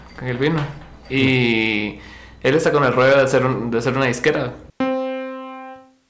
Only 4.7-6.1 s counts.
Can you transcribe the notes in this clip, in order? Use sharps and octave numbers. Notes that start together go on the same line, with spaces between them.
C4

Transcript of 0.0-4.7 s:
con el vino. Y él está con el rollo de hacer, un- de hacer una disquera.